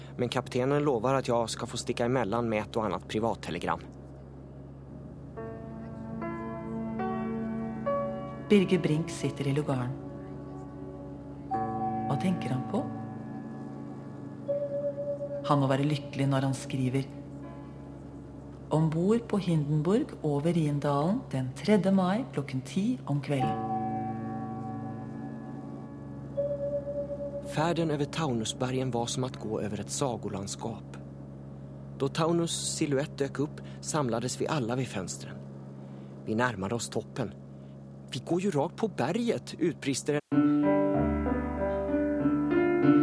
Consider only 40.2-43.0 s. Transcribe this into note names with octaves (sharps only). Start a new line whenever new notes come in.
D3
G3
D2
B3
G3
D4
D3
F4
D3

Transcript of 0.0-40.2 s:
men kaptenen lover at jeg skal få stikke imellom med et og annet privattelegram. Birger Brink sitter i lugaren. Hva tenker han på? Han må være lykkelig når han skriver Om bord på Hindenburg over Riendalen den 3. mai klokken ti om kvelden. Färden over Taunusbergen var som å gå over et sagolandskap. Da Taunus silhuett dök opp, samlades vi alle ved fönstren. Vi nærmet oss toppen. Vi går jo rakt på berget, utbrister